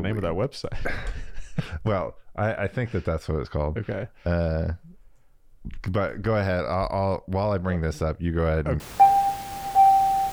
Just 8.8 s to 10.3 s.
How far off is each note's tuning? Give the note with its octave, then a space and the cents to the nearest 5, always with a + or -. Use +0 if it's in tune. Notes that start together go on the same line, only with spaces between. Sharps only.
G5 +15
G5 -10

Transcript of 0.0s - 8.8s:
a- name of that website. well i i think that that's what it's called okay. uh but go ahead I'll, I'll while i bring this up you go ahead and